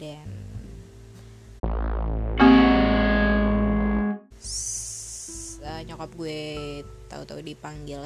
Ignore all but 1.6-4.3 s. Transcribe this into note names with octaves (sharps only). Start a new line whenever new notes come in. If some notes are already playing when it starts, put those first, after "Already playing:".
A1
G#3 A#3 C4 F#4 G4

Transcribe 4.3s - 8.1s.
uh, nyokap gue tahu-tahu dipanggil